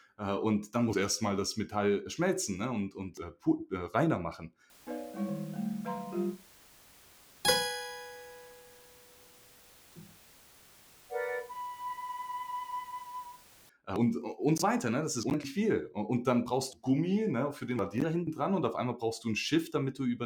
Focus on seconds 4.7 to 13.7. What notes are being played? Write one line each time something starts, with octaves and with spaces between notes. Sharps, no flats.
B3 D#4 B4 C#5 D5 F5
G3 G#3 E4 C#5
D#3
G3 A3
F#3 B4 F5 A#5 C6
F#3 G3 F4 G4
B4 G#5
A#4 B4 D5 F#5
B5